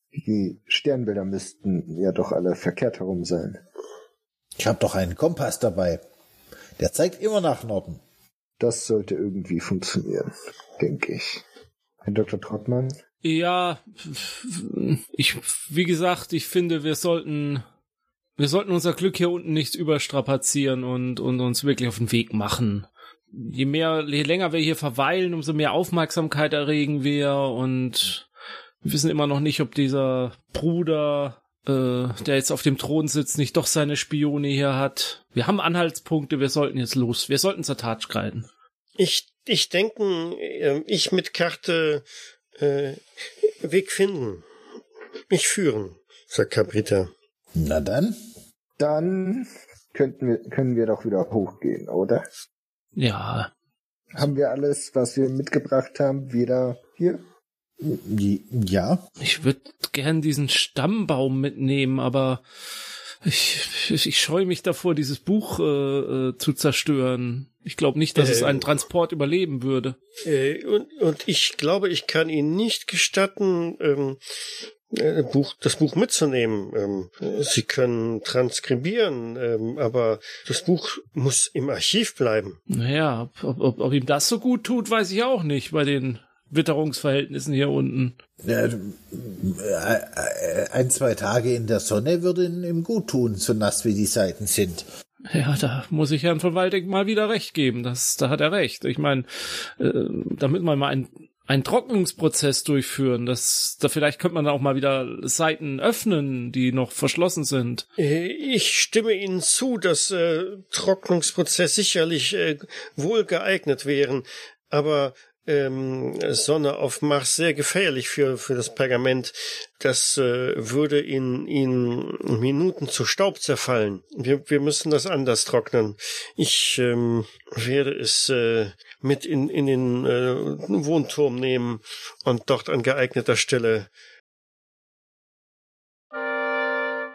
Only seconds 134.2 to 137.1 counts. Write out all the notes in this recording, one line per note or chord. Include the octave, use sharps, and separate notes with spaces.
C4 A#4 D5